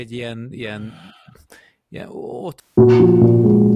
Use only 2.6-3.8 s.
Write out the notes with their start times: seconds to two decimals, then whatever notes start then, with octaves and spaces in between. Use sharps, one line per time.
2.77 A#2 F#4
3.00 F3
3.21 A#2
3.43 G#3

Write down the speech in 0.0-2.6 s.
egy ilyen, ilyen, ilyen ott